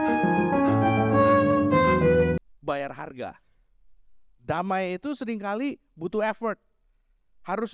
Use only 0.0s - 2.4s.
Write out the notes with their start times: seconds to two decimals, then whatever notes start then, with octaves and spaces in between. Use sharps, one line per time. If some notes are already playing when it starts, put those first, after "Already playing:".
Already playing: D#4 G#5
0.08 A#3
0.23 F3
0.38 F3
0.52 C#4
0.67 A2
0.82 A2 G5
0.97 A3
1.12 G2 C#5
1.28 G2
1.42 D3
1.56 G2
1.72 E2 C5
1.87 F#3
2.01 E2 B4